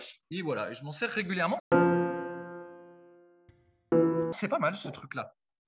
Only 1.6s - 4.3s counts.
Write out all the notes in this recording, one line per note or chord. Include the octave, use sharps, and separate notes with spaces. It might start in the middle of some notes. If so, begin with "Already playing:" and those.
F3
E3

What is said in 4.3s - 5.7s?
C'est pas mal ce truc-là.